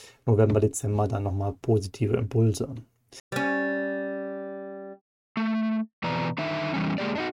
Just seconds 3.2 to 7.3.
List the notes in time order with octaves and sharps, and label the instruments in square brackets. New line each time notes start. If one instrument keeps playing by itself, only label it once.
[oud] G3 C#4
[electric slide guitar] A3
F2 B2 E3 B4 D5 A#5
D3 D#3 D#4 E5
E3 G3 C#4
G#3 A#3 G4 D5
D4 D#4 F#4